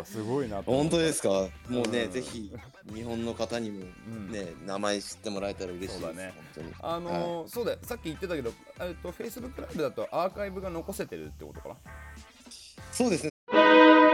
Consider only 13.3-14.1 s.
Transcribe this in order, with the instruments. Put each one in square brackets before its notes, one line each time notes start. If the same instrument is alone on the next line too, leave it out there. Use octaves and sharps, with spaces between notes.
[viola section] D#4 B4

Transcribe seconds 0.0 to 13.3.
すごいな本当ですか？もうね、うん。ぜひ日本の方にもね、名前知ってもらえたら嬉しいです。そうだね。本当に。あのーそうだよ。さっき言ってたけどえっと Facebook ライブだとアーカイブが残せてるってことかな？そうですね。